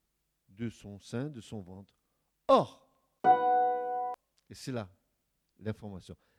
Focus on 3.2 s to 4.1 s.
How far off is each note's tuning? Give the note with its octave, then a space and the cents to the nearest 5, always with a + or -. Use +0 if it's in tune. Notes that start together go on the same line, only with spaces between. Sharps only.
B4 +0 F#5 +0